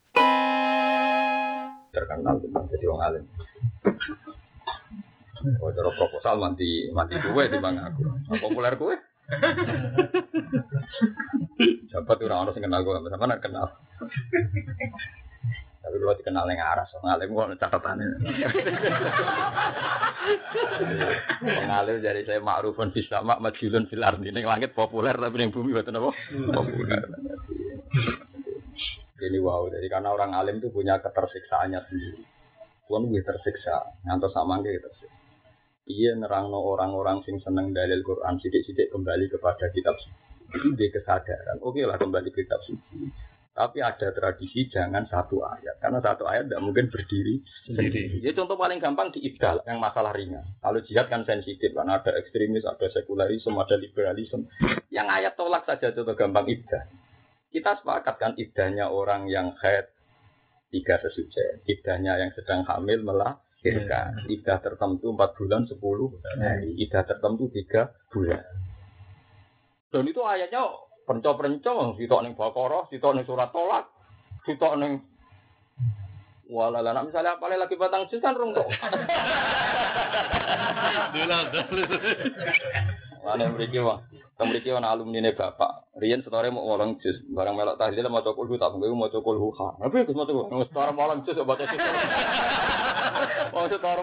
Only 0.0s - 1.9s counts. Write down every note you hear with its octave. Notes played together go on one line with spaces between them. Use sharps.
C4 B4 D#5 G#5